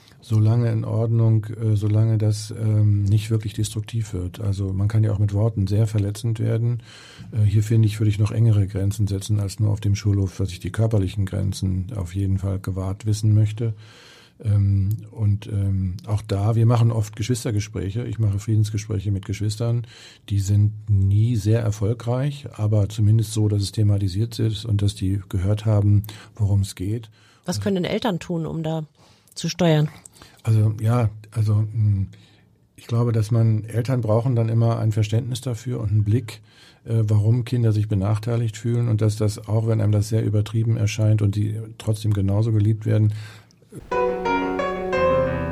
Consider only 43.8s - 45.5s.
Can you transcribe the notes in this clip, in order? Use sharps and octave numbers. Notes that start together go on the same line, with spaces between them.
F#3 B4
F#3
F#2 A#4
F#3
F#3 C#5
F#3
E2 C5
C3
E2